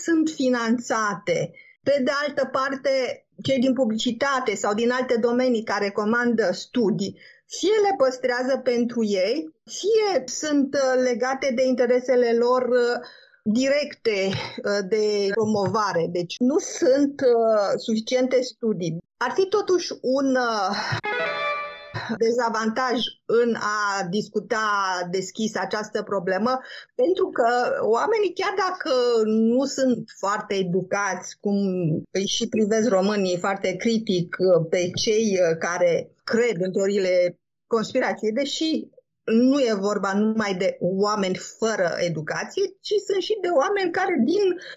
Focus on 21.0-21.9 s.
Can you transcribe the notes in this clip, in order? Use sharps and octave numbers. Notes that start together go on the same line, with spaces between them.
G#4
B4
E5
D5